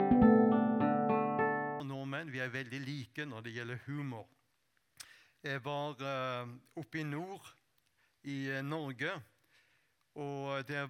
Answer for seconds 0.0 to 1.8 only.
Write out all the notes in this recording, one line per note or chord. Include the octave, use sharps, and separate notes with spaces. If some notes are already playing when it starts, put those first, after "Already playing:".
Already playing: D3 G3 C4
B3
A3 A4
D4
D3
A3
A4